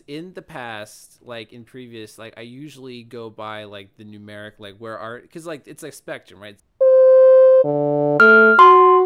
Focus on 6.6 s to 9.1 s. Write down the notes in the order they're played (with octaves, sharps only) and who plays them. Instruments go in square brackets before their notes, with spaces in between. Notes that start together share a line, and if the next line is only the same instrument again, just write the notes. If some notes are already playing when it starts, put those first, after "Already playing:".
[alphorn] C5
D3
[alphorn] A3 [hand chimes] F6
[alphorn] F#4 [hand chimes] C6